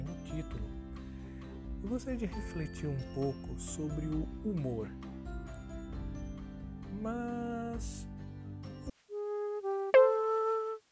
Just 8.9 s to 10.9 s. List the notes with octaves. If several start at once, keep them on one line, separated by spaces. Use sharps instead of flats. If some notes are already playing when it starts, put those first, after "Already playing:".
G#4
G4
A4 C5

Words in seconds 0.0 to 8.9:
no título, eu gostaria de refletir um pouco sobre o humor. Mas o